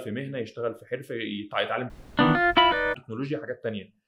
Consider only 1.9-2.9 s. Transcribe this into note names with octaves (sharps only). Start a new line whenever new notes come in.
D#3 E3 B3 D4
F4
E4 F4 E5 B5
D#4 B4 D5